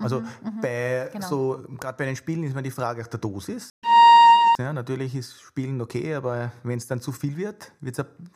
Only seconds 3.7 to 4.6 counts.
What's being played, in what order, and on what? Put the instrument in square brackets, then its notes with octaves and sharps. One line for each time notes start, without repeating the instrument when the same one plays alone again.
[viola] A#5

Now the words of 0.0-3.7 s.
Also bei Genau. so gerade bei den Spielen ist immer die Frage nach der Dosis.